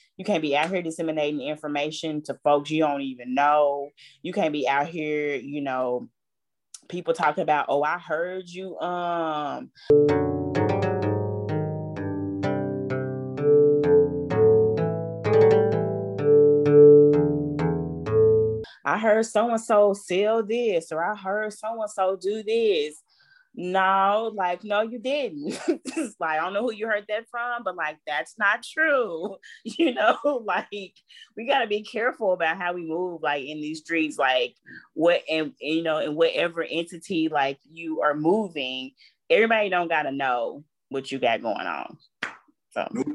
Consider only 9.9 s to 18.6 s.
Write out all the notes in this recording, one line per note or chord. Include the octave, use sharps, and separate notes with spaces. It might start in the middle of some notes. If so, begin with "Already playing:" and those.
Already playing: B2 D3
F#2 F#3
G#2 F#3
G3
F#3
G#2
D#3
G2
C3 G3
C3
D3
F2
A2 F#3
E3
A2 G#3
G3
F#3
G3
E3
D3
D3
E2
E2
A2